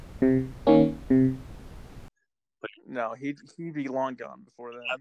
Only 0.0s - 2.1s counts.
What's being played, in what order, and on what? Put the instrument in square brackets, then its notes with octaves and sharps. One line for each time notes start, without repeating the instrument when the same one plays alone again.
[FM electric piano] C3
D#3 A#3 C#4
C3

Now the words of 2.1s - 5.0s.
but no, he'd he'd be long gone before that.